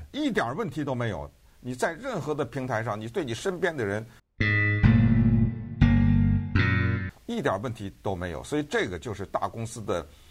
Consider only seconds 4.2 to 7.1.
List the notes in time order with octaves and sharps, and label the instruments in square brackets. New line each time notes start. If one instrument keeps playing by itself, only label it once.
[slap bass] G#2
G1 A#2 A3
G1 A#3
F#2 A#2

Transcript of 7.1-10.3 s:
一点问题都没有。所以这个就是大公司的